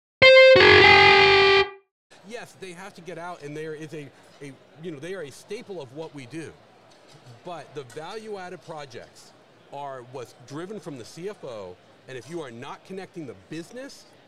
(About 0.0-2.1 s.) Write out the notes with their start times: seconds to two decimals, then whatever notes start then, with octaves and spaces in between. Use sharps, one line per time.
0.23 C5
0.56 F#4 G#4
0.81 G4 G#5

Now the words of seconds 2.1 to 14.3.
yes, they have to get out and there is a, a, you know, they are a staple of what we do. But the value added projects are what's driven from the CFO, and if you are not connecting the business